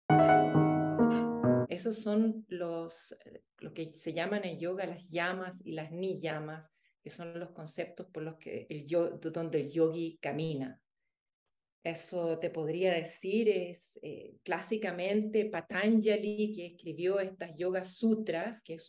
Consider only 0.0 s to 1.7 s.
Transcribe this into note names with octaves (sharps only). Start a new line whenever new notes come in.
D#3 F#5
E5
F#5
D#3
A#3
B2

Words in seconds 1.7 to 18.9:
Esos son los, lo que se llaman en yoga las llamas y las ni llamas, que son los conceptos por los que el donde el yogi camina. Eso te podría decir es eh, clásicamente Patanjali, que escribió estas Yoga Sutras, que es